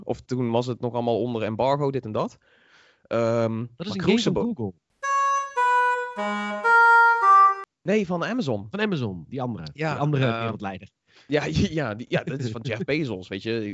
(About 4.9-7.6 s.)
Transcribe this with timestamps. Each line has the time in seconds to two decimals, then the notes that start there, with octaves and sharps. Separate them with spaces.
5.03 C#5
5.57 B4
6.17 G#3
6.64 A#4
7.22 G4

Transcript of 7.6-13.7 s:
Nee, van Amazon. Van Amazon, die andere. Ja, die andere eh, wereldleider. Ja, ja, die, ja, dat is van Jeff Bezos, weet je.